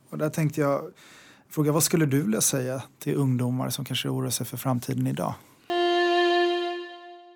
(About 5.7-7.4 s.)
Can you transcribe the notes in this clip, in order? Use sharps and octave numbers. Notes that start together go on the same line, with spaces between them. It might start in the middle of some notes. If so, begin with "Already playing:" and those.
Already playing: F4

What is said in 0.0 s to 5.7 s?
Och där tänkte jag fråga, vad skulle du vilja säga till ungdomar som kanske oroar sig för framtiden idag?